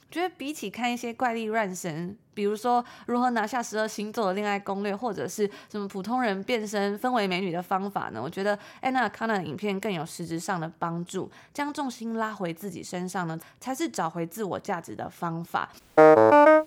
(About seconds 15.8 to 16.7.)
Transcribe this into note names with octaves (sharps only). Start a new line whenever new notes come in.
D#3
A2
D4
D#4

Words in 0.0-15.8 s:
觉得比起看一些怪力乱神。比如说如何拿下十二星座的恋爱攻略，或者是什么普通人变身分为美女的方法呢？我觉得 Anna c o n a 的影片更有实质上的帮助，将重心拉回自己身上呢，才是找回自我价值的方法。